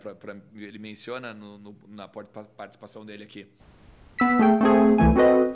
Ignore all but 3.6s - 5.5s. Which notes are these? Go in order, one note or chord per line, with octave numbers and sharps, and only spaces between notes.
B3 E6 B6
A3 G#4 G5
A3 C4 G#4
C2 E3 A3 G#5
C4 F#4 A4 B4 D#5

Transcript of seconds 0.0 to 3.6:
Pra, pra ele menciona no, no, na participação dele aqui.